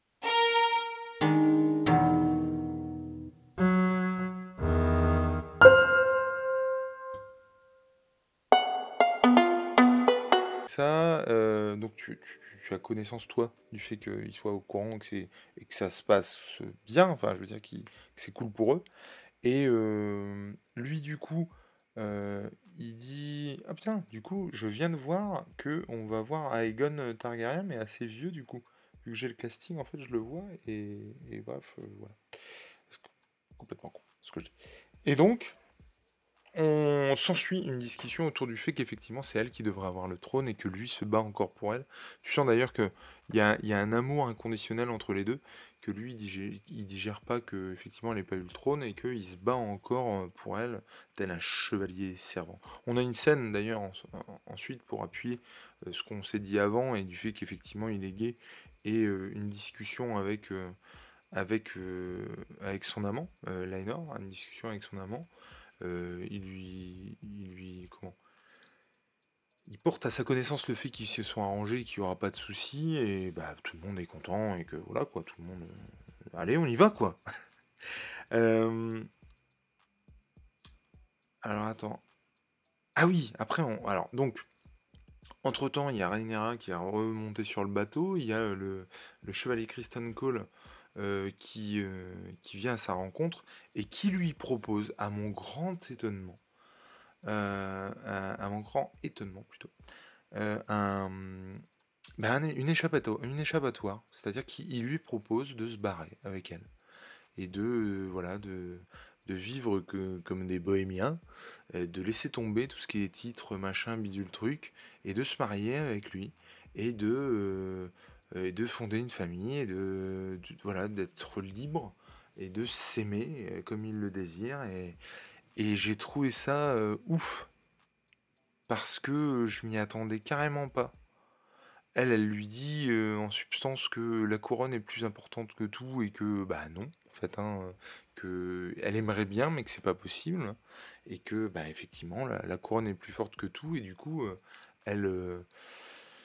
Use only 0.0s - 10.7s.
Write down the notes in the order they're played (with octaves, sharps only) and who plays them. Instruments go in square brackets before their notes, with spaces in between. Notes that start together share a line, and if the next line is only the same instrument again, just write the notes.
[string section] A#4
[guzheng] D#3 G#3 D4
E2 B2 D#3 F#3
[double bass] F#3
E2 D#3
[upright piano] C5 F6
[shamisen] F#5
F5
B3
F4
B3
B4
F#4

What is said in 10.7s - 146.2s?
ça. Euh, donc tu, as connaissance toi du fait qu'il soit au courant et que ça se passe bien. Enfin, je veux dire que c'est cool pour eux. Et lui du coup, il dit ah putain, du coup, je viens de voir que on va voir Aegon Targaryen, mais assez vieux du coup vu que j'ai le casting, en fait, je le vois et, bref, euh, voilà. Complètement con, ce que je dis. Et donc, on, on s'ensuit une discussion autour du fait qu'effectivement c'est elle qui devrait avoir le trône et que lui se bat encore pour elle. Tu sens d'ailleurs qu'il y a, y a un amour inconditionnel entre les deux, que lui il digère, digère pas que effectivement elle n'ait pas eu le trône et qu'il se bat encore pour elle, tel un chevalier servant. On a une scène d'ailleurs ensuite pour appuyer euh, ce qu'on s'est dit avant et du fait qu'effectivement il est gay et euh, une discussion avec, euh, avec, avec son amant, Lainor, une discussion avec son amant. Euh, il lui, il comment? Il porte à sa connaissance le fait qu'ils se sont arrangés et qu'il n'y aura pas de soucis et bah tout le monde est content et que voilà quoi, tout le monde, euh, allez on y va quoi. Euh, alors attends. Ah oui, après on, alors donc. Entre temps, il y a Rhaenyra qui a remonté sur le bateau. Il y a le, le chevalier Kristen Cole euh, qui, euh, qui vient à sa rencontre et qui lui propose, à mon grand étonnement, euh, à, mon grand étonnement plutôt, un, ben une, échappatoire, une échappatoire, c'est-à-dire qu'il lui propose de se barrer avec elle et de voilà de, vivre comme des bohémiens, de laisser tomber tout ce qui est titre, machin, bidule truc, et de se marier avec lui, et de, et de fonder une famille et de, voilà d'être libre et de s'aimer euh, comme il le désire. Et, et j'ai trouvé ça euh, ouf. Parce que je m'y attendais carrément pas. Elle, elle lui dit en substance que la couronne est plus importante que tout et que bah non, en fait, hein, que elle aimerait bien mais que c'est pas possible. Et que bah effectivement la, couronne est plus forte que tout et du coup elle